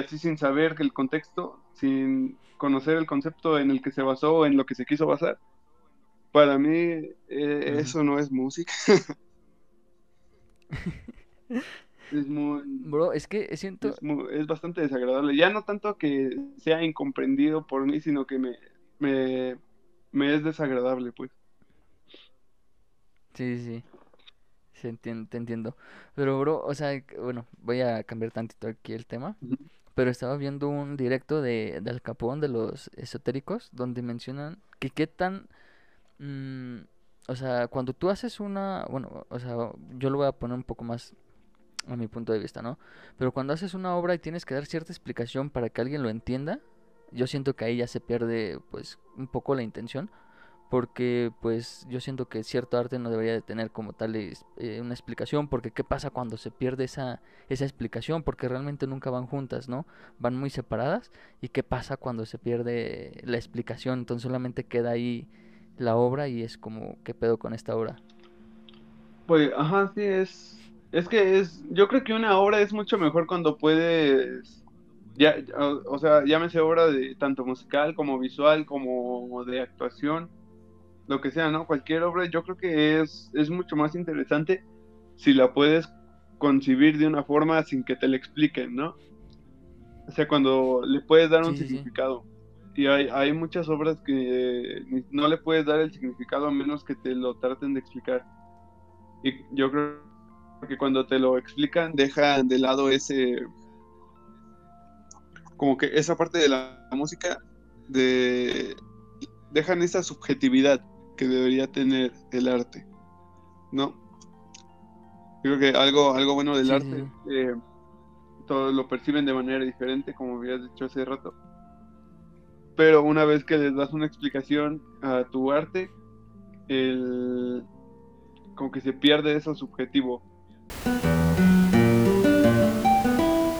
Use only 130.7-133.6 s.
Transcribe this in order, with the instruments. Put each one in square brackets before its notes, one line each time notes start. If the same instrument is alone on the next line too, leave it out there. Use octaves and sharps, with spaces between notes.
[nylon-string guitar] B3
E2
F#3
A#2
G3
D4
A#2
A3
G5
B3
E4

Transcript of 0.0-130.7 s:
así sin saber el contexto, sin conocer el concepto en el que se basó o en lo que se quiso basar, para mí eh, eso no es música. es muy, Bro, es que siento, es bastante desagradable. Ya no tanto que sea incomprendido por mí, sino que me, me, me es desagradable, pues. sí, sí, sí, sí, entien- te entiendo. Pero, bro, o sea, bueno, voy a cambiar tantito aquí el tema. Pero estaba viendo un directo de, de Al Capón de los esotéricos donde mencionan que qué tan, mm, o sea, cuando tú haces una, bueno, o sea, yo lo voy a poner un poco más a mi punto de vista, ¿no? Pero cuando haces una obra y tienes que dar cierta explicación para que alguien lo entienda, yo siento que ahí ya se pierde, pues, un poco la intención. Porque, pues, yo siento que cierto arte no debería de tener como tal eh, una explicación. Porque, ¿qué pasa cuando se pierde esa, esa explicación? Porque realmente nunca van juntas, ¿no? Van muy separadas. ¿Y qué pasa cuando se pierde la explicación? Entonces solamente queda ahí la obra y es como, ¿qué pedo con esta obra? Pues, ajá, sí, es. Es que es. Yo creo que una obra es mucho mejor cuando puedes. Ya, o, o sea, llámese obra de tanto musical como visual, como de actuación, lo que sea, ¿no? Cualquier obra, yo creo que es, es mucho más interesante si la puedes concebir de una forma sin que te la expliquen, ¿no? O sea, cuando le puedes dar un Sí, sí. Y hay, hay muchas obras que no le puedes dar el significado a menos que te lo traten de explicar. Y yo creo que cuando te lo explican, dejan de lado ese, como que esa parte de la música, de, dejan esa subjetividad que debería tener el arte, ¿no? Yo creo que algo, algo bueno del Sí, arte que todos lo perciben de manera diferente, como habías dicho hace rato. Pero una vez que les das una explicación a tu arte, el, como que se pierde eso subjetivo.